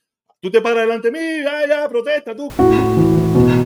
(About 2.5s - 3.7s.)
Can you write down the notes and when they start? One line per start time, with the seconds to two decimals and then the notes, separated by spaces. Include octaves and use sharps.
2.59 A2 F#4
2.78 A2
2.97 E3
3.16 E3
3.35 B2